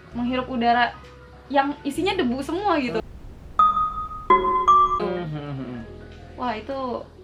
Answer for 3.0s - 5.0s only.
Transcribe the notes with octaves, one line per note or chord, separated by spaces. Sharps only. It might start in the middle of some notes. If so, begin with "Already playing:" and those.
D#6
F#4
D6